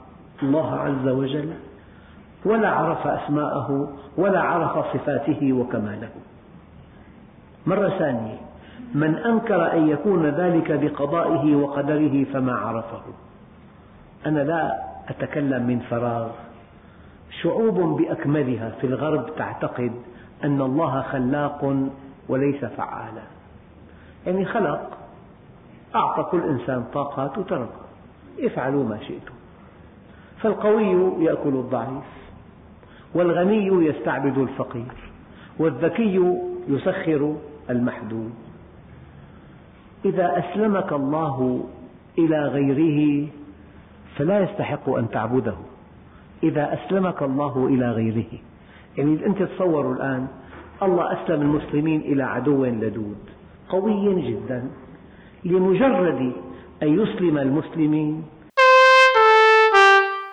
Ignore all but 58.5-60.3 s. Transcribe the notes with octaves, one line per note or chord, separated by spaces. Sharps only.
C5
A4
G4